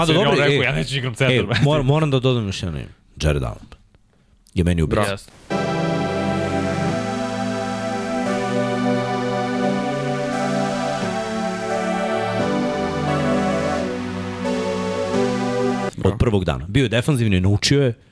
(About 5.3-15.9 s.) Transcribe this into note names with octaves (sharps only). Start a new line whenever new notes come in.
F#2 C#3 E3 G3 E5 G5
A2 G3 B3
B2 G3 B3 D5 F#5
D5 F#5
C#3 G3 B3
E5 G5
A2 F#3 A3
D5 F#5
E2 D3 G3 B3
C#5 E5
G2 F#3 B3
A4 C#5
B2 G3 B3 G4 B4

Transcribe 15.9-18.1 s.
Od prvog dana. Bio je defanzivni, naučio je